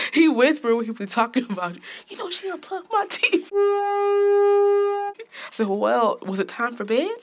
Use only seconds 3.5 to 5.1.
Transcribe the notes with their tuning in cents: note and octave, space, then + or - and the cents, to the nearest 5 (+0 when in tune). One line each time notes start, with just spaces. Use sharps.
G#4 -45